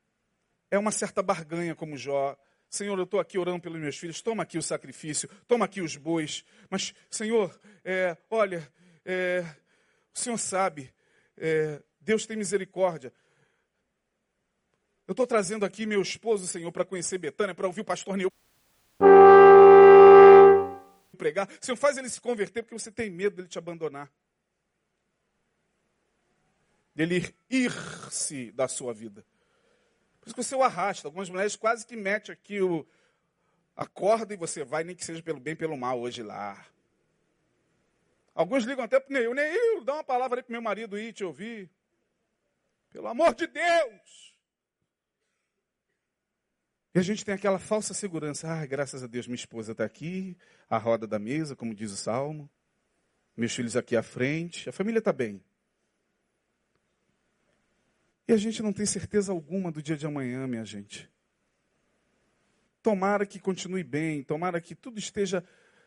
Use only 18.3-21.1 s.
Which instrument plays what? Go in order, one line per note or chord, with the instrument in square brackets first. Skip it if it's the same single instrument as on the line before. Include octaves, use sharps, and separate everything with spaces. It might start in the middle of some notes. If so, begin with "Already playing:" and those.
[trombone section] F#2 G4